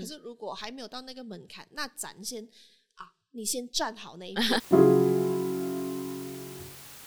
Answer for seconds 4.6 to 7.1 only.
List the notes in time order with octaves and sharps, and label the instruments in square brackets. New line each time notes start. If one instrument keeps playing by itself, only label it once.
[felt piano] C#3 F3 F#3 E4 F4 G#4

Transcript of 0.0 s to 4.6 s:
可是如果还没有到那个门槛，那咱先啊，你先站好那一边。